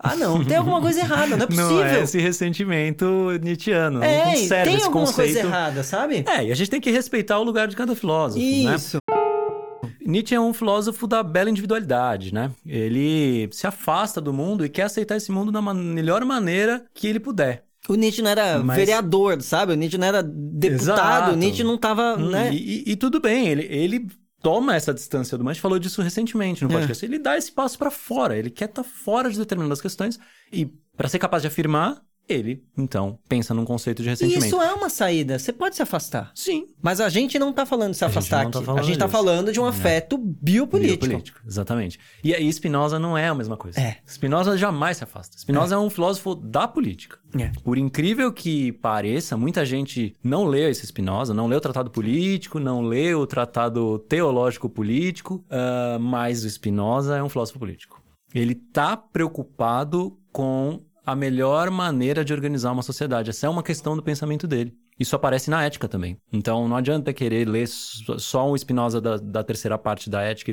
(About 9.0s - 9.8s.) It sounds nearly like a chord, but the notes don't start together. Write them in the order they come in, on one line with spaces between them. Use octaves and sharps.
A4 F5 G#4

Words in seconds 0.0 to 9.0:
Ah, não. Tem alguma coisa errada, não é possível. Não é esse ressentimento nietzschiano. não É, serve tem esse alguma conceito. coisa errada, sabe? É, e a gente tem que respeitar o lugar de cada filósofo, Isso.